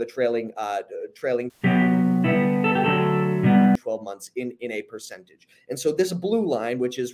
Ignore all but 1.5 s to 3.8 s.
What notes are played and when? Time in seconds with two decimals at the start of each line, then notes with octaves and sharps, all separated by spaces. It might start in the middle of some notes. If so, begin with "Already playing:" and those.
1.63 C3 F#3 B3 G4
2.24 D3 G3 B3 E4
2.64 A4
2.75 G4
2.84 D3 F#3 A3 A4
3.43 C3 G3 B3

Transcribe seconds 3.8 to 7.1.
12 months in in a percentage and so this blue line which is